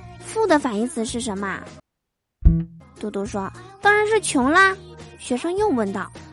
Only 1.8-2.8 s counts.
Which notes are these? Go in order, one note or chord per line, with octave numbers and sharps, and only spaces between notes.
E3